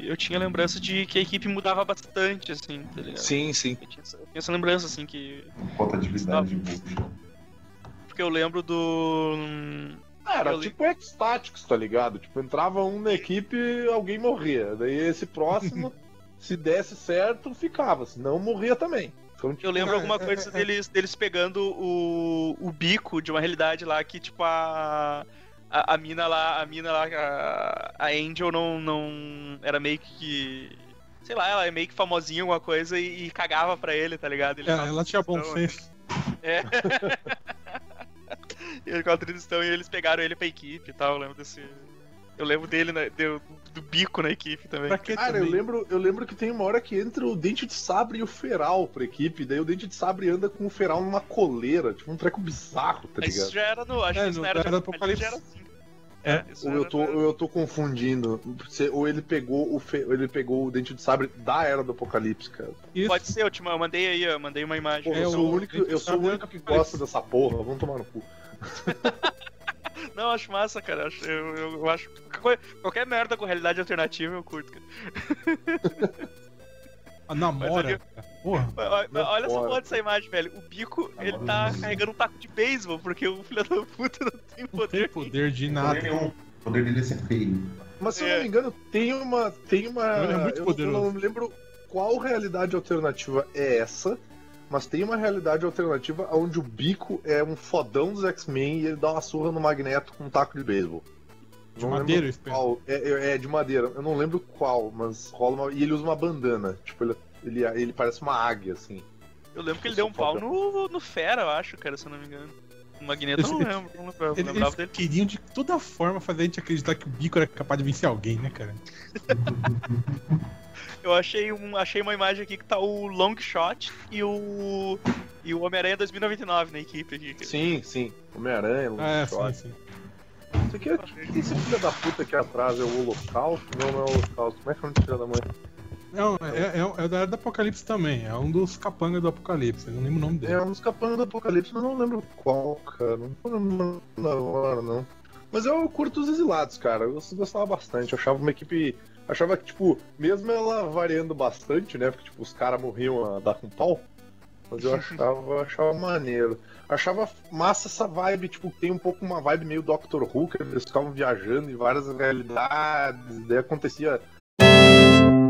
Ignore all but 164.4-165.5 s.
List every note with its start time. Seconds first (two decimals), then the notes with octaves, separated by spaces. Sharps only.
164.60 F#2 C3 G3 A3 C5 E5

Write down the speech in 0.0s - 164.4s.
Eu tinha lembrança de que a equipe mudava bastante, assim, tá ligado? Sim, sim. Eu tinha, essa- eu tinha essa lembrança, assim, que. Rotatividade de bucha. Porque eu lembro do. Ah, era Eu li- tipo X-Tactics, tá ligado? Tipo, entrava um na equipe alguém morria. Daí esse próximo, se desse certo, ficava. Se não, morria também. Então, tipo, Eu lembro É, alguma é, coisa é, é. deles, deles pegando o, o bico de uma realidade lá que, tipo, a. A, a mina lá, a mina lá, a, a Angel não, não. Era meio que. Sei lá, ela é meio que famosinha, alguma coisa, e, e cagava pra ele, tá ligado? Ele É, ela tinha bom senso. É. e ele ficava tristão e eles pegaram ele pra equipe e tal. Eu lembro desse. Eu lembro dele, né, do, do bico na equipe também. Pra que Cara, eu também? lembro, eu lembro que tem uma hora que entra o Dente de Sabre e o Feral pra equipe, daí o Dente de Sabre anda com o Feral numa coleira, tipo um treco bizarro, tá Isso ligado? já era no. Acho É, que isso não era, era Apocalipse. Já era assim. É. isso Ou eu tô, ou eu tô confundindo. Ou ele pegou o fe- ele pegou o Dente de Sabre da Era do Apocalipse, cara. Isso. Pode ser, eu, te, eu mandei aí, eu mandei uma imagem. É, eu sou o o único, eu sou o único é que gosta dessa porra, vamos tomar no cu. Não, acho massa, cara. Acho- Eu, eu, eu acho. Qualquer, qualquer merda com realidade alternativa eu curto, cara. A namora. Mas cara. Porra. Olha, Não olha essa fora. porra dessa imagem, velho. O bico, ele tá carregando um taco de beisebol, porque o filho da puta não tem Não tem poder. poder de Poder nada. O poder dele é ser feio. Mas se eu É. não me engano, tem uma. Tem uma. Ele é muito eu, poderoso. eu não me lembro qual realidade alternativa é essa. Mas tem uma realidade alternativa onde o bico é um fodão dos X-Men e ele dá uma surra no Magneto com um taco de beisebol. De Não madeira, qual. É, é- é de madeira. Eu não lembro qual, mas rola uma. E ele usa uma bandana. Tipo, ele, ele, ele parece uma águia, assim. Eu lembro que ele deu um pau no, no Fera, eu acho, cara, se eu não me engano. O Magneto, eu não lembro. Não lembrava, Ele- lembrava Eles dele. queriam de toda forma fazer a gente acreditar que o bico era capaz de vencer alguém, né, cara? Eu achei, um, achei uma imagem aqui que tá o Long Shot e o. E o Homem-Aranha 2099 na equipe aqui. cara. Sim, sim. Homem-Aranha, Ah, é, Shot. sim, sim. Isso aqui é. Esse filho da puta aqui atrás é o Holocausto? Não, não é o Holocausto. Como é que é o filho da mãe? Não, é, é, é da era do Apocalipse também. É um dos capangas do Apocalipse. Eu não lembro o nome dele. É um dos capangas do Apocalipse, mas não lembro qual, cara. Não tô lembrando na hora, não. Mas eu curto os exilados, cara. Eu gostava bastante. Eu achava uma equipe. Achava que, tipo, mesmo ela variando bastante, né? Porque, tipo, os caras morriam a dar com pau. Mas eu achava, achava maneiro. Achava massa essa vibe, tipo, tem um pouco uma vibe meio Doctor Who, que eles ficavam viajando em várias realidades, daí acontecia